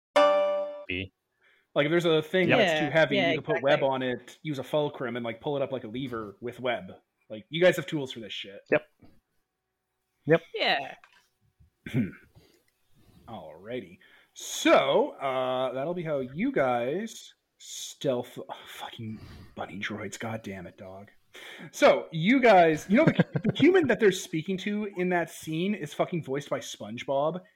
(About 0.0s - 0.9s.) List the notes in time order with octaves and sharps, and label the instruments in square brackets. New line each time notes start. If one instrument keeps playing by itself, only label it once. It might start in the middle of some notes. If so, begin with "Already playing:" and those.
[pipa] G3 D4 D5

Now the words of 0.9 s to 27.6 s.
be. Like if there's a thing that's too heavy, yeah, you can put web on it, use a fulcrum, and like pull it up like a lever with web. Like you guys have tools for this shit. Yep. Yep. Yeah. Alrighty. So uh, that'll be how you guys stealth. oh, fucking bunny droids. God damn it, dog. So you guys, you know the, the human that they're speaking to in that scene is fucking voiced by SpongeBob.